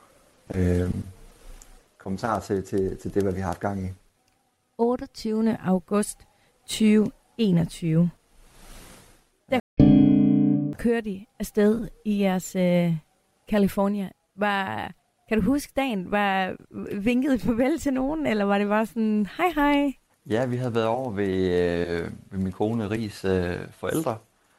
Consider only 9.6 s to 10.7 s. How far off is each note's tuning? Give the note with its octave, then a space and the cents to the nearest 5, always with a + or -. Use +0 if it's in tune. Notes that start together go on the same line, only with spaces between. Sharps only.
D3 +0 G#3 +0 C4 +15